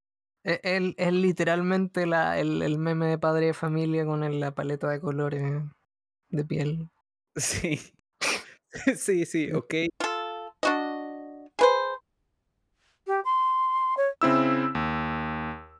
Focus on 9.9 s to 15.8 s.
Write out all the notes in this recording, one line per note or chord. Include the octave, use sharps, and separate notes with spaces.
F4 A4
D4 F#4 D#5
G#4 B4 C5
G4
C6
C#5
C#3 C4 E4 E6
D#2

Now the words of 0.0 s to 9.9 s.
Es, es- es literalmente la, el, el meme de padre de familia con el- la paleta de colores de piel. Sí. Sí, sí, ok,